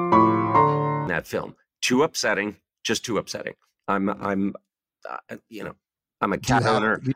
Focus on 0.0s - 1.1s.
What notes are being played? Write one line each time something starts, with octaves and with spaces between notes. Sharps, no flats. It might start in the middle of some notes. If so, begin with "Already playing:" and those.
Already playing: F3 C6 D6
A2 B5 C#6
D3 A#5 C6